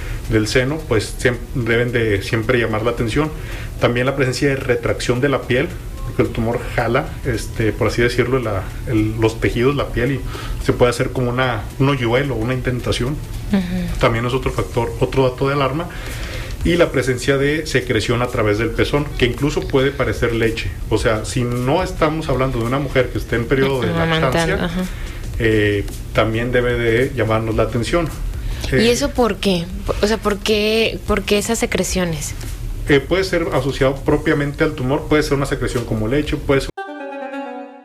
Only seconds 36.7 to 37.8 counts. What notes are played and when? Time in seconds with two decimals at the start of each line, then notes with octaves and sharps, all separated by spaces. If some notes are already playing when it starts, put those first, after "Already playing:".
36.77 G4
36.88 D4
37.00 C#4
37.11 C#4
37.21 C4
37.33 C#4
37.45 B3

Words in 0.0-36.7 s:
del seno, pues deben de siempre llamar la atención. También la presencia de retracción de la piel, porque el tumor jala, este, por así decirlo, los tejidos, la piel, y se puede hacer como una, un hoyuelo, una intentación. También es otro factor, otro dato de alarma. Y la presencia de secreción a través del pezón, que incluso puede parecer leche. O sea, si no estamos hablando de una mujer que esté en periodo de lactancia, eh, también debe de llamarnos la atención. ¿Y eso por qué? O sea, ¿por qué, por qué esas secreciones? Eh, puede ser asociado propiamente al tumor, puede ser una secreción como leche, puede ser